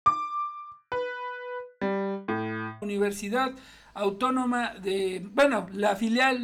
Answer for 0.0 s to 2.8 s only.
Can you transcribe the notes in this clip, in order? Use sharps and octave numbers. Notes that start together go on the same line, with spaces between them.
D6
B4
G3
A2